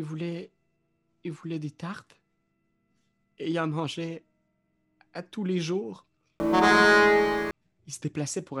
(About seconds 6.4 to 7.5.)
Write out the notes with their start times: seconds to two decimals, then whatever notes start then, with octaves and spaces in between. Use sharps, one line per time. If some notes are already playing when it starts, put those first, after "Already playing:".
Already playing: E3 A3 D4
6.52 F#3
6.61 G#3